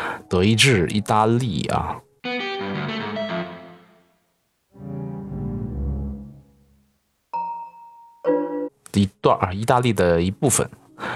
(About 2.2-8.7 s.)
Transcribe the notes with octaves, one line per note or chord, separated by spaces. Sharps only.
B3
G4
G2
D2
A3
G#2
E5
F2
E2 C#3 G3
A#1 G#2 D3 G3
C#2 G#2
A#5
D4 F4 B4 C#5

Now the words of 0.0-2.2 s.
德意志、意大利啊